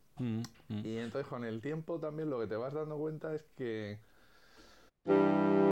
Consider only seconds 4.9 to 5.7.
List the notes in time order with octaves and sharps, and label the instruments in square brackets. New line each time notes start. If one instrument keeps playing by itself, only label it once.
[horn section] G2 E3 G3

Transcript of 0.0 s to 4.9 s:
Mm, mm. Y entonces con el tiempo también lo que te vas dando cuenta es que